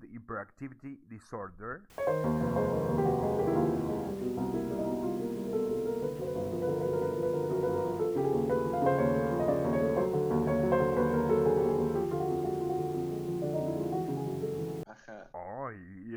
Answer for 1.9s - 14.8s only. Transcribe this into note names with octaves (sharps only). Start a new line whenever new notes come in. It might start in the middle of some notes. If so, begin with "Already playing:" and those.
C#5
D#3 C5
D#2
F1
G#3 C5
D#3
D#2
G4
F1 F#4
G#3 G#4
D#3 G4
E4
D#2 F4
F1
G#3
G3
B2
C2
A#3 E4
G3
D#4
B2
C2 F4
A#3
G3
A#4
B2 A4
C2 A4
A#3 A#4
D3 B4
F#2 C5
B4
G1
F3 A#4
B4
D3 A#4
F#2 B4
A#4
G1 B4
A#4
F3
B4
D3 A#4
B4
F#2 A#4
G1 B4
A#4
F3
F3 A4
C#3 G4
G#4
D#2
A3 B4
F3
F5
C#3 C5
D#2 C#5
A3
F3
D#5
C#3 D5
D#2
C#5
A3
F#3 C5
D3
D#2
D#2 C#5
F#3
C5
D3
D#2 B4
D#2 A#4
F#3 A4
D3 G#4
D#2 G4
G#4
D#2
F3 G4
D3 F4
F#4
F2
G#3 F#4
F3 F4
F#4
D3
F2
G#3
F3
D3 D4
D#4
F2
E4
G#3 F4
E3 F#4
C#3
G#4
F#2
G#3 A4
E3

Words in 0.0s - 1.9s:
Hyperactivity Disorder.